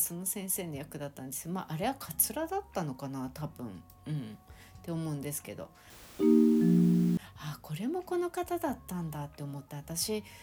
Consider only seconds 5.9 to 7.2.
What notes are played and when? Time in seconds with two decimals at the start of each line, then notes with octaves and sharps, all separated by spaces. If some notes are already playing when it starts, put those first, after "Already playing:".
6.19 A#3 D#4 G4
6.61 F3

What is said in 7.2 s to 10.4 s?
あこれもこの方だったんだって思って私